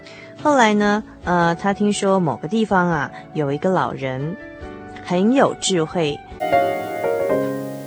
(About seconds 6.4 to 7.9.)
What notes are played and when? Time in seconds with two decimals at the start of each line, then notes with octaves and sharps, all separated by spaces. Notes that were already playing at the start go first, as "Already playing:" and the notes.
Already playing: F3 D#5 F5 F#5
6.52 C#5 F5
7.03 A#4 C#5
7.20 C#5
7.29 C#3 G#3 C#4 C5 D#5